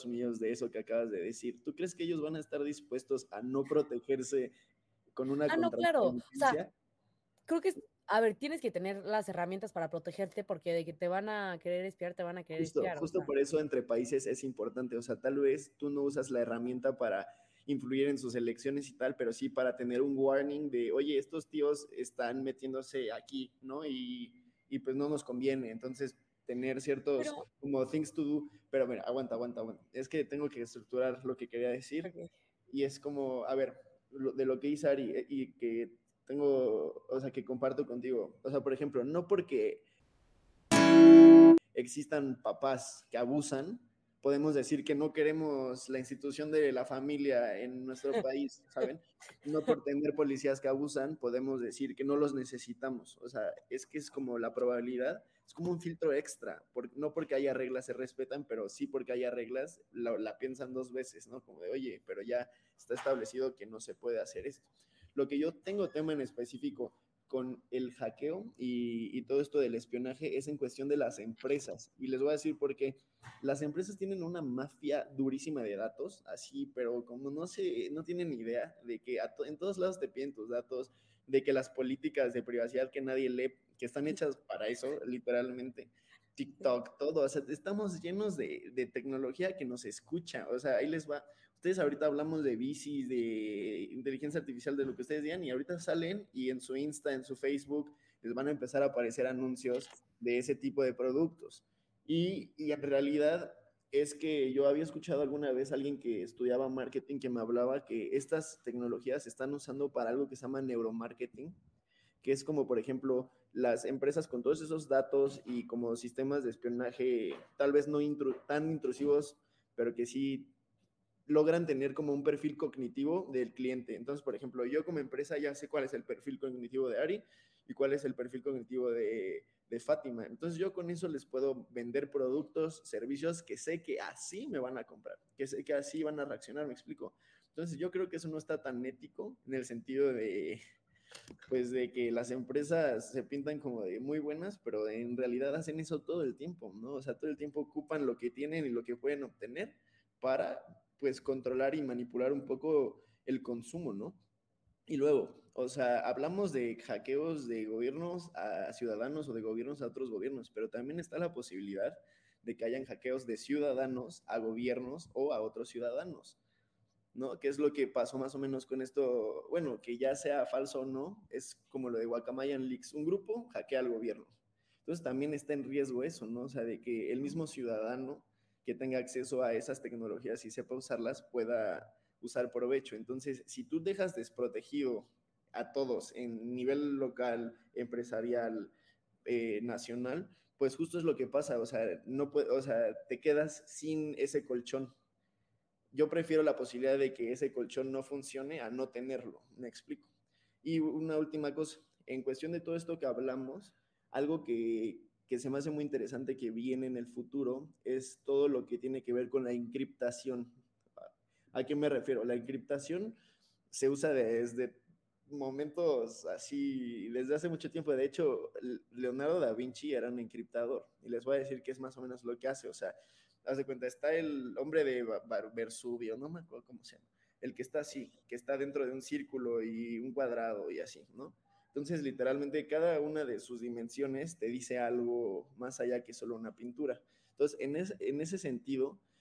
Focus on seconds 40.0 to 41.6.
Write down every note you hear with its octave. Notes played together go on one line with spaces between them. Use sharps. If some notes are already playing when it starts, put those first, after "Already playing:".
E3 G3 C#4 E4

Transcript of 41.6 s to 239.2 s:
existan papás que abusan, podemos decir que no queremos la institución de la familia en nuestro país, ¿saben? No por tener policías que abusan, podemos decir que no los necesitamos. O sea, es que es como la probabilidad, es como un filtro extra. Por- no porque haya reglas se respetan, pero sí porque haya reglas la, la piensan dos veces, ¿no? Como de, oye, pero ya está establecido que no se puede hacer esto. Lo que yo tengo tema en específico con el hackeo y, y todo esto del espionaje es en cuestión de las empresas. Y les voy a decir por qué. Las empresas tienen una mafia durísima de datos, así, pero como no se, no tienen idea de que to- en todos lados te piden tus datos, de que las políticas de privacidad que nadie lee, que están hechas para eso, literalmente, TikTok, todo, o sea, estamos llenos de, de tecnología que nos escucha, o sea, ahí les va. Ustedes ahorita hablamos de bicis, de inteligencia artificial, de lo que ustedes digan, y ahorita salen y en su Insta, en su Facebook, les van a empezar a aparecer anuncios de ese tipo de productos. Y, y en realidad es que yo había escuchado alguna vez a alguien que estudiaba marketing que me hablaba que estas tecnologías se están usando para algo que se llama neuromarketing, que es como, por ejemplo, las empresas con todos esos datos y como sistemas de espionaje tal vez no intru tan intrusivos, pero que sí logran tener como un perfil cognitivo del cliente. Entonces, por ejemplo, yo como empresa ya sé cuál es el perfil cognitivo de Ari y cuál es el perfil cognitivo de, de Fátima. Entonces, yo con eso les puedo vender productos, servicios que sé que así me van a comprar, que sé que así van a reaccionar, me explico. Entonces, yo creo que eso no está tan ético en el sentido de, pues de que las empresas se pintan como de muy buenas, pero en realidad hacen eso todo el tiempo, ¿no? O sea, todo el tiempo ocupan lo que tienen y lo que pueden obtener para, pues, controlar y manipular un poco el consumo, ¿no? Y luego, o sea, hablamos de hackeos de gobiernos a ciudadanos o de gobiernos a otros gobiernos, pero también está la posibilidad de que hayan hackeos de ciudadanos a gobiernos o a otros ciudadanos. ¿No? ¿Qué es lo que pasó más o menos con esto? Bueno, que ya sea falso o no, es como lo de Guacamayan Leaks, un grupo hackea al gobierno. Entonces también está en riesgo eso, ¿no? O sea, de que el mismo ciudadano que tenga acceso a esas tecnologías y sepa usarlas pueda usar provecho. Entonces, si tú dejas desprotegido a todos en nivel local, empresarial, eh, nacional, pues justo es lo que pasa, o sea, no puede, o sea, te quedas sin ese colchón, yo prefiero la posibilidad de que ese colchón no funcione a no tenerlo, me explico. Y una última cosa, en cuestión de todo esto que hablamos, algo que, que se me hace muy interesante que viene en el futuro es todo lo que tiene que ver con la encriptación. ¿A qué me refiero? La encriptación se usa desde momentos así, desde hace mucho tiempo. De hecho, Leonardo da Vinci era un encriptador y les voy a decir que es más o menos lo que hace. O sea, haz de cuenta, está el hombre de Versubio, no me acuerdo cómo se llama, el que está así, que está dentro de un círculo y un cuadrado y así, ¿no? Entonces, literalmente, cada una de sus dimensiones te dice algo más allá que solo una pintura. Entonces, en, en ese sentido,